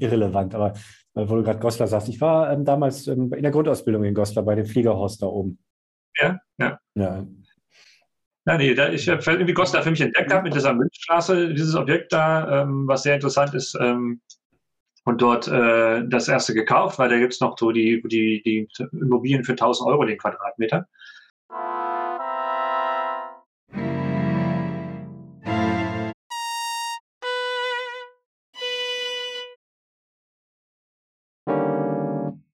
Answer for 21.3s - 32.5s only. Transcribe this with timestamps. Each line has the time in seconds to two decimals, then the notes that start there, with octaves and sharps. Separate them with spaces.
21.52 A3 B3 E4 F4
22.19 B3 C4 F4 E5 A#5 B5
23.72 F#2 C#3 F3 G3 A#3 E4
25.44 F#2 A2 E4 A4 C5 F5
26.32 A#5
27.23 B4
28.56 B4 B5
31.47 D3 D#3 G3 A#3 C#4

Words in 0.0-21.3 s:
irrelevant, aber äh, wo du gerade Goslar sagst, ich war ähm, damals ähm, in der Grundausbildung in Goslar bei dem Fliegerhorst da oben. Ja, ja. Ja. Na, nee, da ich habe irgendwie Goslar für mich entdeckt habe mit dieser Münzstraße, dieses Objekt da, ähm, was sehr interessant ist, ähm, und dort äh, das erste gekauft, weil da gibt's noch so die, die, die Immobilien für 1000 Euro den Quadratmeter.